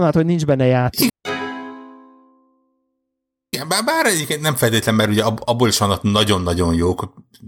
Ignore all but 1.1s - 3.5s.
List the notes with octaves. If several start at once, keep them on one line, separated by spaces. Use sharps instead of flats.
C4 E4 G#4 F#5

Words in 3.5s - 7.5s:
Igen, bár, bár egyébként nem feltétlen, mert ugye abból is vannak nagyon-nagyon jók,